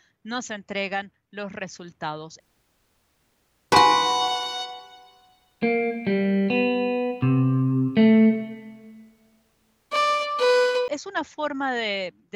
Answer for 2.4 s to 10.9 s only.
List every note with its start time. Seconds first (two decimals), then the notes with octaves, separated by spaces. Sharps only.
3.72 F#4 G4 B4 F#5 G#5 C6
5.63 A#3
6.07 G3
6.50 B3
7.22 C3
7.97 A3
9.92 D5
10.39 B4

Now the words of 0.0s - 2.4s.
nos entregan los resultados.